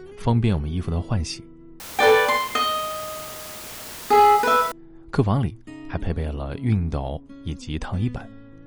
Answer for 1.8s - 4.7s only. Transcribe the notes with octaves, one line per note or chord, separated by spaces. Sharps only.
A4 B4 D5 G5
C6
D#5
G#4 E5
B4 E5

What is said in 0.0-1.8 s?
方便我们衣服的换洗。